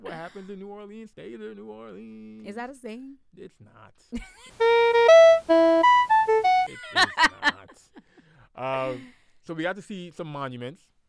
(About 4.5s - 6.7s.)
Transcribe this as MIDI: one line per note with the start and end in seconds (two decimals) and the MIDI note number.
4.61 4.91 70
4.93 5.07 70
5.08 5.34 76
5.50 5.81 64
5.83 6.02 83
6.10 6.22 81
6.28 6.39 69
6.44 6.62 78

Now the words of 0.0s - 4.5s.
What happens in New Orleans? Stay there, New Orleans. Is that a saying? It's not. It